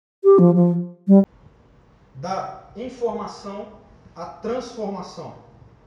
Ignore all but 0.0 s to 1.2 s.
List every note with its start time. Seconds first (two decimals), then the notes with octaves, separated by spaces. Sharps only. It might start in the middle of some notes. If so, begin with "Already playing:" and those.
0.24 G4
0.39 F3
0.55 F3
1.08 G3